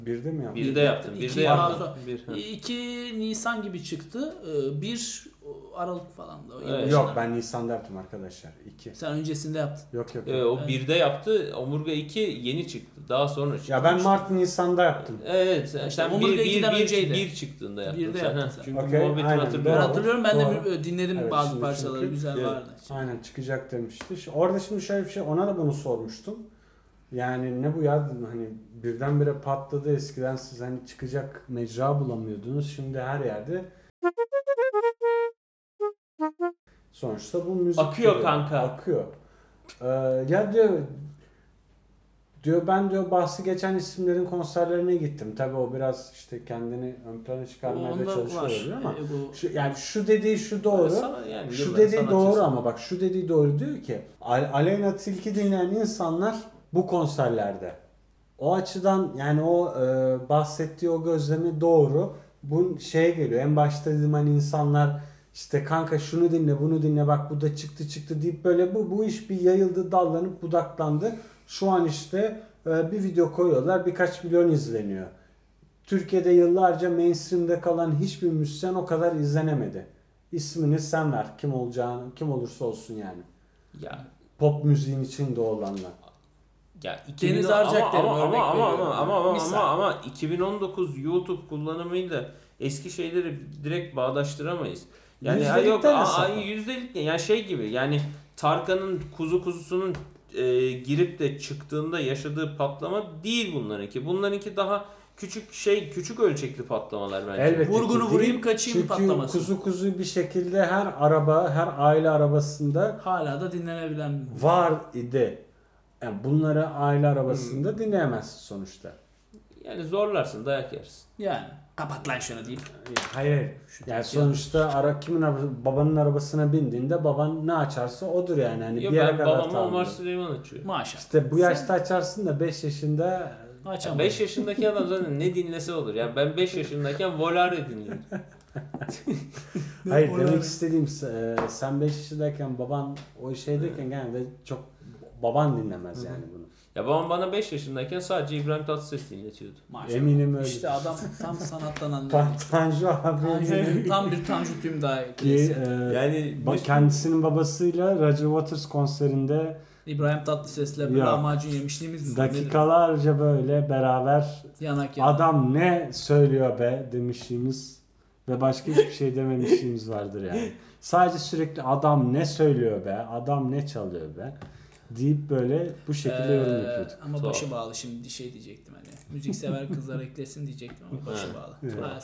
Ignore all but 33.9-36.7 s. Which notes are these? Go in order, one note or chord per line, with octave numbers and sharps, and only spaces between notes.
F4
A#4
C#5
C#5
A#4
C5
G#4
A#4
A#4
G#4
D#4
F4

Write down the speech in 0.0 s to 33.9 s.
Birde mi yaptık? 1'de yaptın. İki 1'de daha yaptın. sonra. Bir, ha. 2 Nisan gibi çıktı. E, 1 Aralık falan da. o Evet. Yok ben Nisan'da yaptım arkadaşlar. 2. Sen öncesinde yaptın. Yok yok. Ee, yok. o 1'de yaptı. Omurga 2 yeni çıktı. Daha sonra çıktı. Ya ben Mart Nisan'da yaptım. Evet sen, İşte sen Omurga 1 ikiden 1 önceydi. 1 çıktığında yaptın Birde sen. yaptın ha. sen. Çünkü Okey, muhabbetini aynen, Ben hatırlıyorum. Doğru, hatırlıyorum ben doğru. de dinledim Evet, bazı parçaları çünkü- güzel Evet. vardı. Aynen çıkacak demişti. Orada şimdi şöyle bir şey ona da bunu sormuştum. Yani ne bu ya hani birdenbire patladı eskiden siz hani çıkacak mecra bulamıyordunuz. Şimdi her yerde